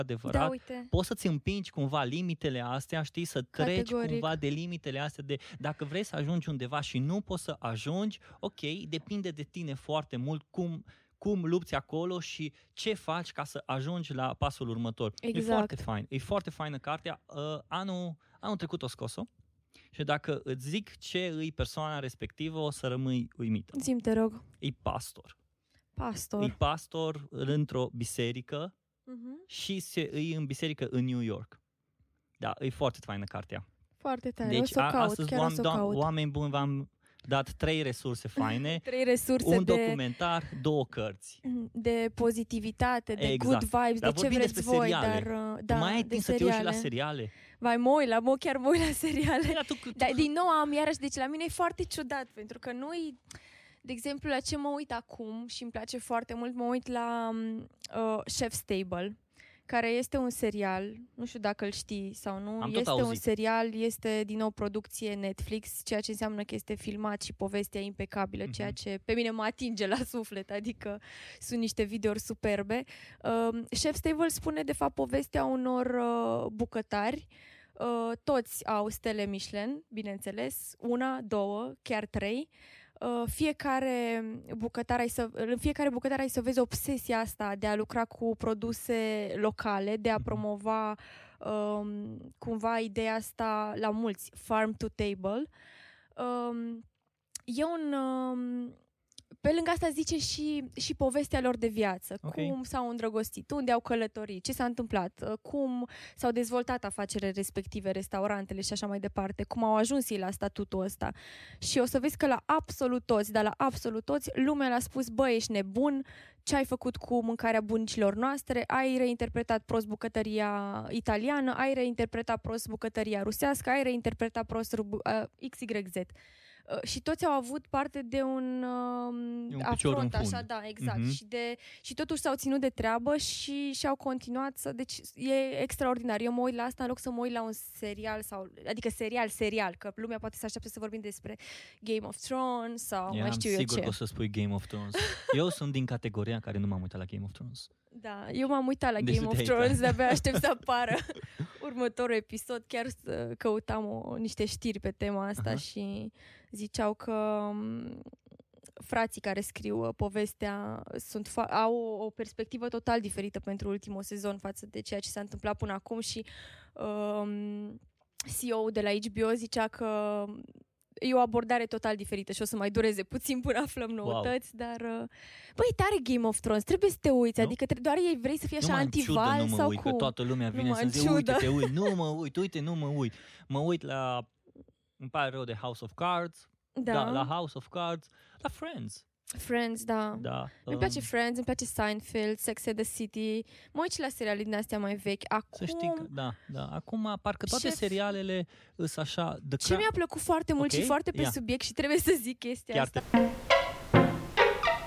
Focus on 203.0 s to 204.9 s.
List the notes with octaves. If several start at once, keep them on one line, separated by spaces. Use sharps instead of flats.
A#3 C5
C5 C#5 E5 F5 B5
A#2 E3 F#3 C4 F4
G4 G#4 A#4 B4 C#5 G#5
E5 A#5 D6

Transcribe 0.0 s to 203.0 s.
adevărat, Da, uite. poți să-ți împingi cumva limitele astea, știi, să treci Categoric. cumva de limitele astea de dacă vrei să ajungi undeva și nu poți să ajungi, ok, depinde de tine foarte mult cum cum lupți acolo și ce faci ca să ajungi la pasul următor. E Exact. foarte fain. E foarte faină cartea. Uh, anul, anul trecut o scos-o și dacă îți zic ce îi persoana respectivă, o să rămâi uimită. Zim, te rog. E pastor. Pastor. E pastor într-o biserică Mhm. și se, e în biserică în New York. Da, e foarte faină cartea. Foarte tare. Deci o să o a- caut, astăzi, chiar o oam- să o doam- caut. oameni buni, v-am dat trei resurse faine, Trei resurse un de, documentar, două cărți. de pozitivitate, de Exact. good vibes, Dar de ce vorbim vreți despre voi, seriale. dar uh, Tu da, mai ai de timp să te uiți și la seriale. seriale. Vai, mă uit la, mă, chiar mă uit la seriale. Dar tu, tu, Dar din nou am iarăși, deci la mine e foarte ciudat, pentru că noi, de exemplu, la ce mă uit acum și îmi place foarte mult, mă uit la um, uh, Chef's Table, care este un serial, nu știu dacă îl știi sau nu, Am tot este un auzit. serial, este din nou producție Netflix, ceea ce înseamnă că este filmat și povestea impecabilă, Mhm. ceea ce pe mine mă atinge la suflet, adică sunt niște videouri superbe. Uh, Chef's Table spune de fapt povestea unor uh, bucătari Uh, toți au stele Michelin, bineînțeles, una, două, chiar trei. Uh, fiecare bucătar ai să, în fiecare bucătar ai să vezi obsesia asta de a lucra cu produse locale, de a Mhm. promova um, cumva ideea asta la mulți, farm to table. Um, e un... Um, pe lângă asta zice și, și povestea lor de viață. Ok. Cum s-au îndrăgostit, unde au călătorit, ce s-a întâmplat, uh, cum s-au dezvoltat afacerile respective, restaurantele și așa mai departe, cum au ajuns ei la statutul ăsta. Și o să vezi că la absolut toți, dar la absolut toți, lumea le-a spus, bă, ești nebun, ce ai făcut cu mâncarea bunicilor noastre, ai reinterpretat prost bucătăria italiană, ai reinterpretat prost bucătăria rusească, ai reinterpretat prost rubu- uh, XYZ. Uh, și toți au avut parte de un, uh, E un picior afront, în fund. așa, da, exact. Mhm. Și, de, și totuși s-au ținut de treabă și și-au continuat să... Deci e extraordinar. Eu mă uit la asta în loc să mă uit la un serial sau... Adică serial, serial, că lumea poate să aștepte să vorbim despre Game of Thrones sau mai Eram știu eu sigur ce. că o să spui Game of Thrones. Eu sunt din categoria Andreea, care nu m-am uitat la Game of Thrones. Da, eu m-am uitat la Deci Game tu of te-ai Thrones, uitat. de-abia aștept să apară următorul episod. Chiar să căutam o, niște știri pe tema asta Aha. și ziceau că m, frații care scriu uh, povestea sunt fa- au o, o perspectivă total diferită pentru ultimul sezon față de ceea ce s-a întâmplat până acum și um, CEO-ul de la HBO zicea că e o abordare total diferită și o să mai dureze puțin până aflăm noutăți, wow. dar uh, băi, tare Game of Thrones, trebuie să te uiți, Nu? adică tre- doar ei vrei să fii așa Numai în ciudă antival nu mă sau uit, cum? că toată lumea vine Numai să în zice, uite, ciudă. te uit, nu mă uit, uite, nu mă uit. Mă uit la, îmi pare rău de House of Cards, Da, da, la House of Cards, la Friends. Friends, da. Da. Îmi place um, Friends, îmi place Seinfeld, Sex and the City. Mă uit și la seriale din astea mai vechi. Acum, Să știi că, da, da. Acum, parcă toate Ce- serialele sunt așa... The ce mi-a plăcut foarte mult Ok, și foarte pe ia. subiect și trebuie să zic chestia Chiar asta.